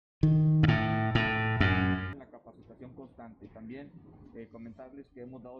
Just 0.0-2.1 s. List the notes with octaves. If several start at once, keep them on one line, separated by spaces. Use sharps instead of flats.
D#3
G2
A2
A2
F#2